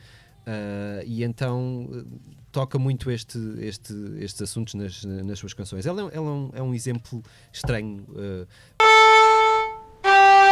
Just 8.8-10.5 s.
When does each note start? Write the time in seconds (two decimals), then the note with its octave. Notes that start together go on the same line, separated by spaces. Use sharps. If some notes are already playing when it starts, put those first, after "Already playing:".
Already playing: A4
10.05 G4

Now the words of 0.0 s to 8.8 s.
Uh, e então toca muito este, este, estes assuntos nas, nas suas canções. Ela, ela é, um, é um exemplo estranho